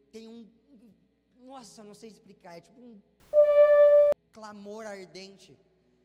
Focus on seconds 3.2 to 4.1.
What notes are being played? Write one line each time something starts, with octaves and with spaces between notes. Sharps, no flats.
D5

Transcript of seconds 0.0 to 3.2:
tenho um, nossa, não sei explicar, é tipo um